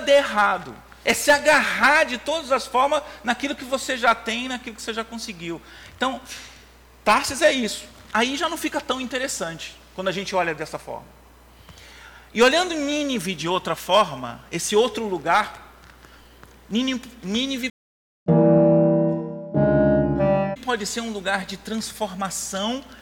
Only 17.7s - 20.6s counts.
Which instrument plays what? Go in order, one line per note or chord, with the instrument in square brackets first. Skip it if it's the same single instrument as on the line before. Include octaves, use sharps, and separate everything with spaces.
[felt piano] E3 A#3 [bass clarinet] G3
[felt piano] C#2 D3 [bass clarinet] G#3
[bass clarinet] G3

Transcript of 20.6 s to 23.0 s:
pode ser um lugar de transformação